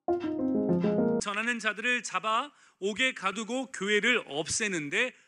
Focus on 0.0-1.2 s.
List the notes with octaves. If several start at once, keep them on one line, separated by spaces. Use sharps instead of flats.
F4
D#4
C4
G#3
F3
G#3
A#3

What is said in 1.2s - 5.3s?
전하는 자들을 잡아 옥에 가두고 교회를 없애는데